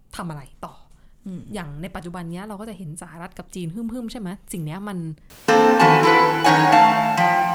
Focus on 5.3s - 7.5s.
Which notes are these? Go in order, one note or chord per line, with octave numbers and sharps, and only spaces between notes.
A#3 C4 A4 C5
D#3 F3 B3 F#4 G#5 A5
E4 A4 B4
F#2 D#3 D#4 C#5 F#5 G#5
A3 F5 A5
F3 G5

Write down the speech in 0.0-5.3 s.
ทำอะไรต่อออย่างในปัจจุบันเนี้ยเราก็จะเห็นสหรัฐกับจีนฮึ่มๆใช่ไหมสิ่งเนี้ยมัน